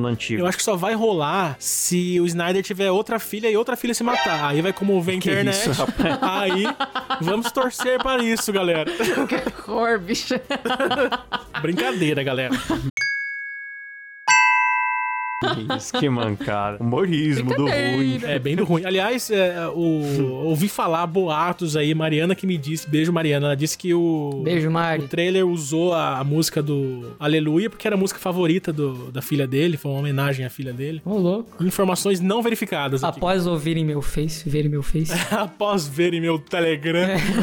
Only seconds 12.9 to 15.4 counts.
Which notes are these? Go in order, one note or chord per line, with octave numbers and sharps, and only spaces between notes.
G#6 C#7
A5 B5 G6 B6 C7 E7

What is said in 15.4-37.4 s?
Isso, que mancada. Humorismo do ruim. É, bem do ruim. Aliás, é, o, ouvi falar boatos aí, Mariana que me disse, beijo Mariana, ela disse que o, Beijo, o Mari. trailer usou a, a música do Aleluia, porque era a música favorita do, da filha dele, foi uma homenagem à filha dele. Ô, louco. Informações não verificadas aqui. Após ouvirem meu face, verem meu face. Após verem meu Telegram.